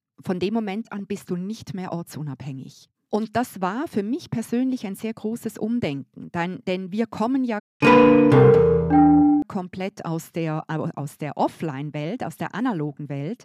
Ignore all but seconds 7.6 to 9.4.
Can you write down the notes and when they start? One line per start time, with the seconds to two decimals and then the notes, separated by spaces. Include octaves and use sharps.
7.82 D3 A#3 B4 D#7
8.32 C2 C3 A4 A#4
8.54 E2
8.90 D4 G5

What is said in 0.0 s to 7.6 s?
von dem Moment an bist du nicht mehr ortsunabhängig. Und das war für mich persönlich ein sehr großes Umdenken, denn, denn wir kommen ja